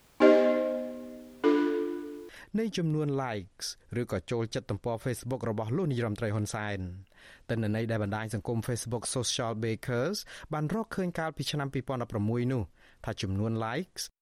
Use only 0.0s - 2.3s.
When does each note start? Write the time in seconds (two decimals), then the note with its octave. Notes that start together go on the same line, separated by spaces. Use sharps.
0.20 B3 D#4 G4 C5 D#5
1.44 D4 F4 A4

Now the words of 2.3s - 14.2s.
នៃចំនួន likes ឬក៏ចូលចិត្តទំព័រ Facebook របស់លោកនាយរដ្ឋមន្ត្រីហ៊ុនសែន ទិន្នន័យដែលបណ្ដាញសង្គម Facebook Social Bakers បានរកឃើញកាលពីឆ្នាំ 2016នោះ ថាចំនួន likes